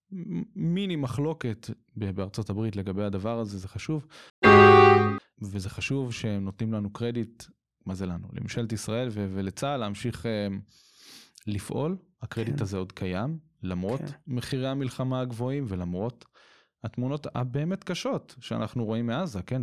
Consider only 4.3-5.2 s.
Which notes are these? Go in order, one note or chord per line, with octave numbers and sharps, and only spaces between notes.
G#2 G#3 C#4 F#4 G4 D#6 G6 C7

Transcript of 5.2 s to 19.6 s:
וזה חשוב שהם נותנים לנו קרדיט מה זה לנו? לממשלת ישראל ו- ולצה"ל להמשיך uh, לפעול, הקרדיט כן. הזה עוד קיים, למרות כן. מחירי המלחמה הגבוהים ולמרות התמונות הבאמת קשות שאנחנו רואים מעזה, כן?